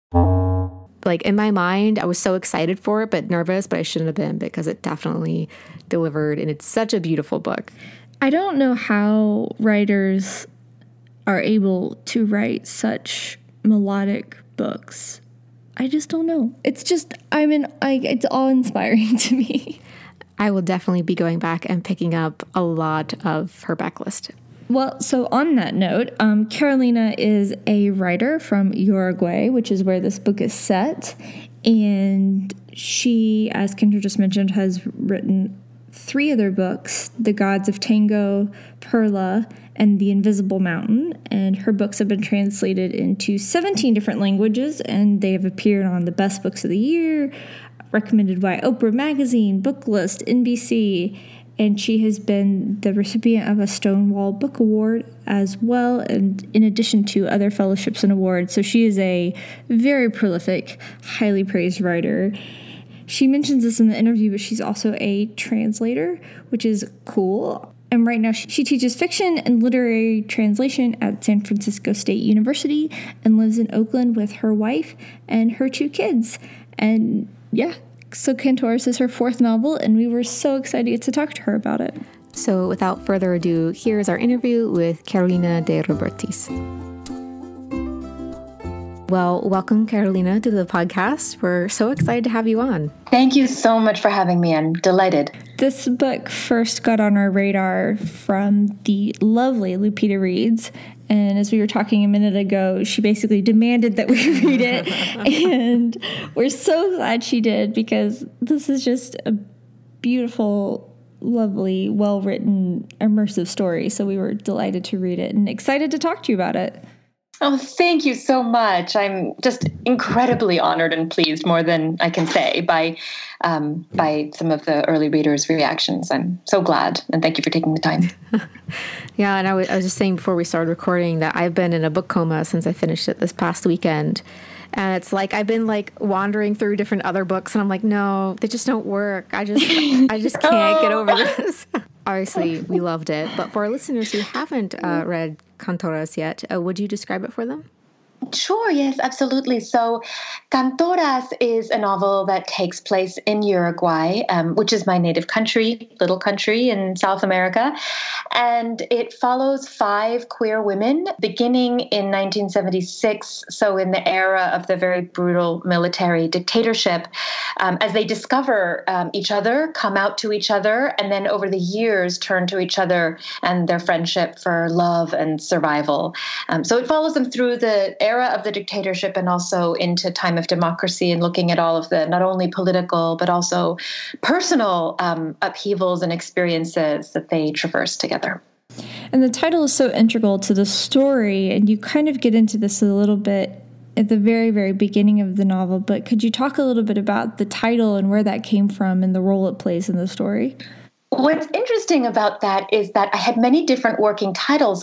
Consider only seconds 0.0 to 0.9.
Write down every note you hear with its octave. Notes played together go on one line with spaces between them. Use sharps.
F2
F#2